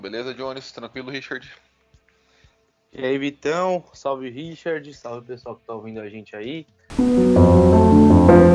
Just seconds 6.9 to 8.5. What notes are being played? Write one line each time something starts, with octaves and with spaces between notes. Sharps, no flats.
B3
F#3
F2
F#3
A3
D3
F2
F3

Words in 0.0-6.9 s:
Beleza, Jones? Tranquilo, Richard? E aí, Vitão? Salve, Richard. Salve, pessoal que tá ouvindo a gente aí.